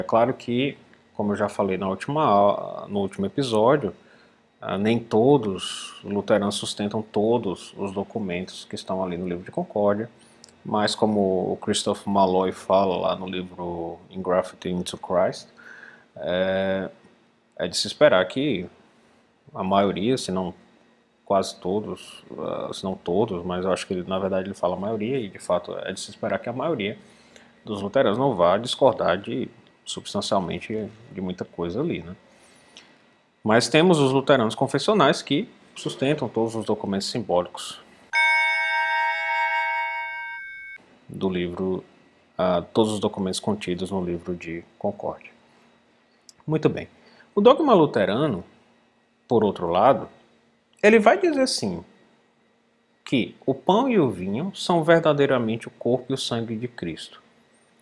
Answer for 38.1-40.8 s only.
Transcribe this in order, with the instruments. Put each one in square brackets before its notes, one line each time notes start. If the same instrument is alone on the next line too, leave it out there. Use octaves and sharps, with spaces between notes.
[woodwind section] E5 G#5 A#5 [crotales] G6 C#7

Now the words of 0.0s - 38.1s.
É claro que, como eu já falei na última, no último episódio, ah, nem todos os luteranos sustentam todos os documentos que estão ali no livro de Concórdia mas como o Christopher Malloy fala lá no livro Engrafted into Christ, é, é de se esperar que a maioria, se não quase todos, uh, se não todos, mas eu acho que na verdade ele fala a maioria, e de fato é de se esperar que a maioria dos luteranos não vá discordar de substancialmente de muita coisa ali, né? Mas temos os luteranos confessionais que sustentam todos os documentos simbólicos